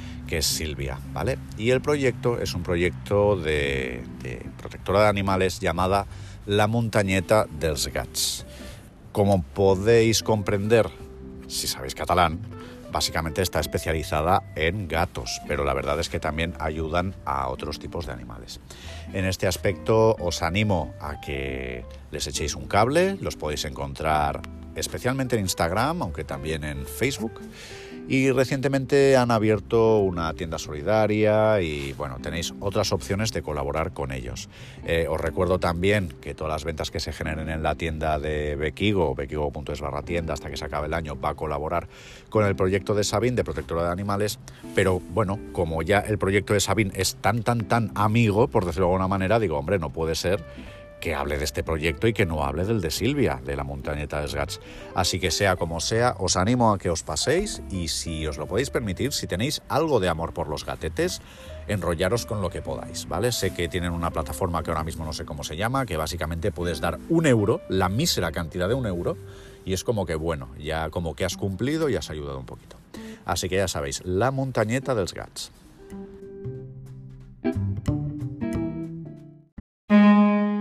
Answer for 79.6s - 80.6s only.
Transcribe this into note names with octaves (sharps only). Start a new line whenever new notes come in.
G#3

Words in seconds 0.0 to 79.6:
que es Silvia, ¿vale? Y el proyecto es un proyecto de, protectora de animales llamada La Montañeta dels Gats. Como podéis comprender, si sabéis catalán, básicamente está especializada en gatos, pero la verdad es que también ayudan a otros tipos de animales. En este aspecto os animo a que les echéis un cable, los podéis encontrar especialmente en Instagram, aunque también en Facebook. Y recientemente han abierto una tienda solidaria y bueno, tenéis otras opciones de colaborar con ellos. Eh, os recuerdo también que todas las ventas que se generen en la tienda de Bequigo, bequigo.es barra tienda hasta que se acabe el año, va a colaborar con el proyecto de Sabin de protectora de animales. Pero bueno, como ya el proyecto de Sabin es tan, tan, tan amigo, por decirlo de alguna manera, digo, hombre, no puede ser que hable de este proyecto y que no hable del de Silvia, de la montañeta de Sgats. Así que sea como sea, os animo a que os paséis y si os lo podéis permitir, si tenéis algo de amor por los gatetes, enrollaros con lo que podáis, ¿vale? Sé que tienen una plataforma que ahora mismo no sé cómo se llama, que básicamente puedes dar un euro, la mísera cantidad de un euro, y es como que bueno, ya como que has cumplido y has ayudado un poquito. Así que ya sabéis, la montañeta dels Gats.